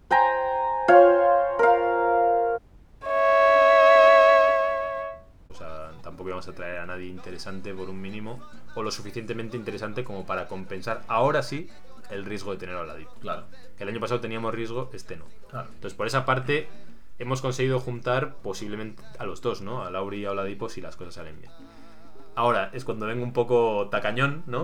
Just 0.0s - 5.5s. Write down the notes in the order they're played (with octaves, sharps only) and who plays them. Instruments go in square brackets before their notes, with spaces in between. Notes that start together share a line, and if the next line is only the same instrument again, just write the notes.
[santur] C5 G5 G#5 A#5
F4 C5 C#5 F5
A#4 F5
[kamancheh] C#5 E5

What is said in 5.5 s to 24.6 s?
O sea, tampoco vamos a traer a nadie interesante por un mínimo o lo suficientemente interesante como para compensar ahora sí el riesgo de tener a Oladipo. Claro. Que el año pasado teníamos riesgo, este no. Claro. Entonces, por esa parte, hemos conseguido juntar posiblemente a los dos, ¿no? A Lauri y a Oladipo si las cosas salen bien. Ahora, es cuando vengo un poco tacañón, ¿no?